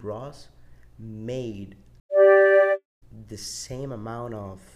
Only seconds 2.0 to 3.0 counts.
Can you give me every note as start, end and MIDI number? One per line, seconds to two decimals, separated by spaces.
2.11 2.72 67
2.11 2.72 74